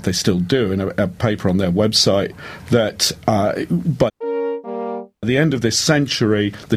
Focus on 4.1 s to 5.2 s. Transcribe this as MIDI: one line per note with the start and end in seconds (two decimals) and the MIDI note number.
4.22 4.56 61
4.22 4.56 70
4.64 5.00 55
4.64 5.00 58